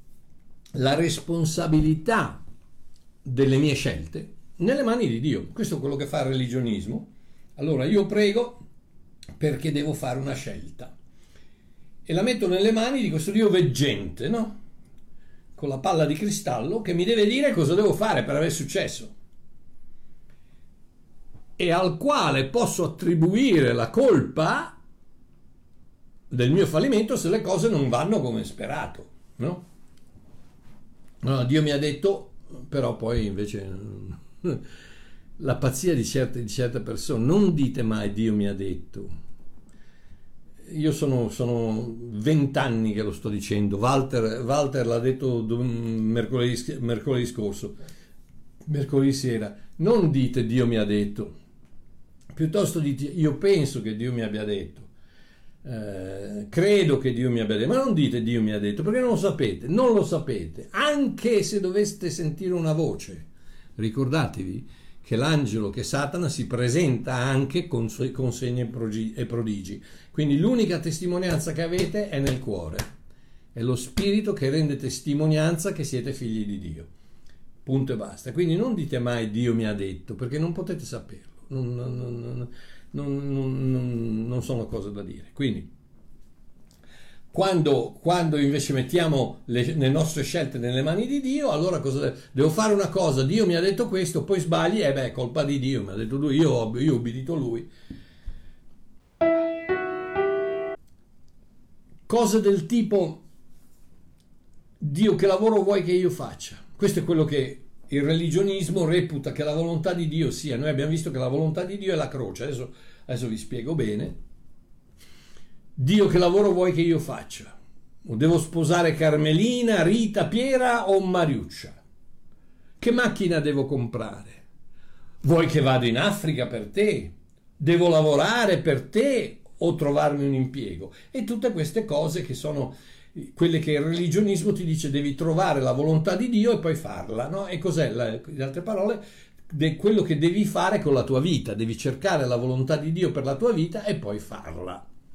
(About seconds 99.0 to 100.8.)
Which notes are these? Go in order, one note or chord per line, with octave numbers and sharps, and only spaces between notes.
E4
F#4
G4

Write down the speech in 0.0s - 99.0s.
la responsabilità delle mie scelte nelle mani di Dio. Questo è quello che fa il religionismo. Allora io prego perché devo fare una scelta e la metto nelle mani di questo Dio veggente, no? Con la palla di cristallo che mi deve dire cosa devo fare per avere successo e al quale posso attribuire la colpa del mio fallimento se le cose non vanno come sperato. No? no Dio mi ha detto, però poi invece la pazzia di certe, di certe, persone, non dite mai Dio mi ha detto. Io sono vent'anni che lo sto dicendo, Walter, Walter l'ha detto mercoledì, mercoledì scorso, mercoledì sera, non dite Dio mi ha detto, piuttosto dite io penso che Dio mi abbia detto. Eh, credo che Dio mi abbia detto, ma non dite Dio mi ha detto perché non lo sapete, non lo sapete, anche se doveste sentire una voce. Ricordatevi che l'angelo, che Satana, si presenta anche con, suoi, con segni e prodigi. Quindi l'unica testimonianza che avete è nel cuore. È lo spirito che rende testimonianza che siete figli di Dio. punto e basta. Quindi non dite mai Dio mi ha detto, perché non potete saperlo, non, non, non, non sono cose da dire. Quindi, quando, quando, invece mettiamo le, le, nostre scelte nelle mani di Dio, allora cosa devo, fare una cosa, Dio mi ha detto questo, poi sbagli, e eh beh, colpa di Dio, mi ha detto lui, io, ho, io ho obbedito lui.